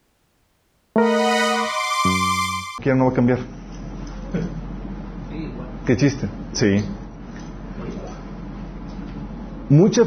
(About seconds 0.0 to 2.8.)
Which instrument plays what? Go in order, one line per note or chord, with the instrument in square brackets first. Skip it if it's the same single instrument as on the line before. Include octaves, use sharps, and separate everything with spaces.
[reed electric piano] A3 A#4 [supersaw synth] D#5 F#5 B5
[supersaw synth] C6 D6
[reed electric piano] F#2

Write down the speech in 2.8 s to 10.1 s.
quiera no va a cambiar? Qué chiste. Sí. Muchas